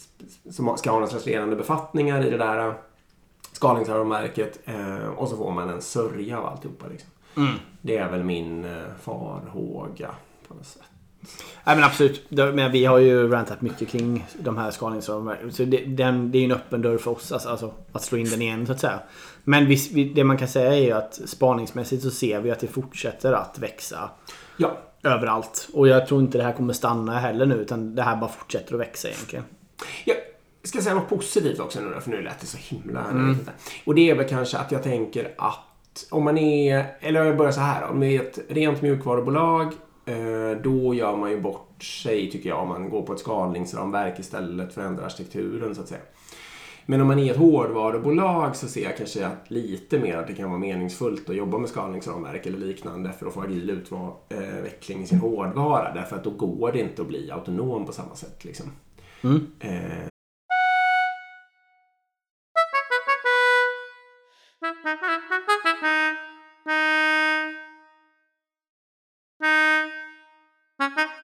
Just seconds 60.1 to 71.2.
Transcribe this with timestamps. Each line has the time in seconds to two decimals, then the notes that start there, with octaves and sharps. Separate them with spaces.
60.51 F#5
62.56 E5
62.74 C#5
62.91 B4
63.08 C#5
63.25 B4
64.63 E4
64.85 D#4
65.02 F#4
65.08 E4
65.31 F#4
65.48 G#4
65.65 E4
65.83 D#4
66.68 D#4
69.43 D#4
70.80 C#4
70.97 D#4